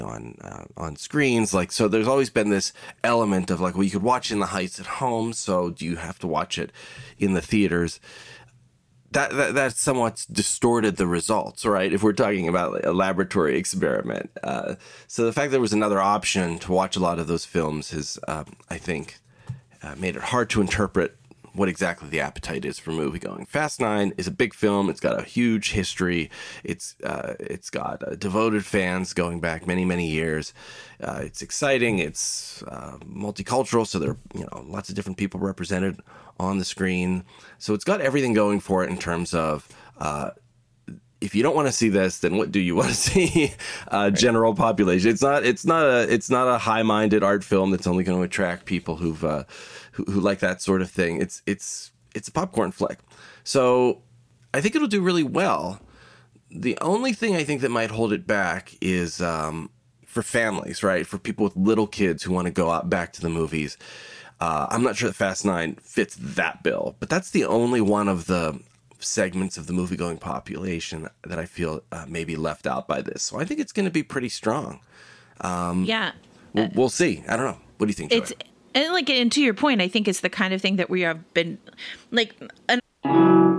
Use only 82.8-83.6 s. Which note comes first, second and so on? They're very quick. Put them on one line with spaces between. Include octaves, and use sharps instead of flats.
C#3 E3 F#3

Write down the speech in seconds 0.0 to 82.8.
on uh, on screens. Like, so there's always been this element of like, well, you could watch in the Heights at home, so do you have to watch it in the theaters? that, that somewhat distorted the results, right? If we're talking about a laboratory experiment, uh, so the fact there was another option to watch a lot of those films has, uh, I think, uh, made it hard to interpret what exactly the appetite is for movie going. Fast Nine is a big film. It's got a huge history. It's uh, it's got uh, devoted fans going back many many years. Uh, it's exciting. It's uh, multicultural, so there are you know lots of different people represented on the screen. So it's got everything going for it in terms of uh, if you don't want to see this, then what do you want to see? Uh, right. General population. It's not. It's not a. It's not a high-minded art film that's only going to attract people who've uh, who, who like that sort of thing. It's it's it's a popcorn flick. So I think it'll do really well. The only thing I think that might hold it back is um, for families, right? For people with little kids who want to go out back to the movies. Uh, I'm not sure that Fast Nine fits that bill, but that's the only one of the segments of the movie going population that I feel uh, maybe left out by this. So I think it's going to be pretty strong. Um, yeah. We'll, we'll, see. I don't know. What do you think? It's And like, and to your point, I think it's the kind of thing that we have been like an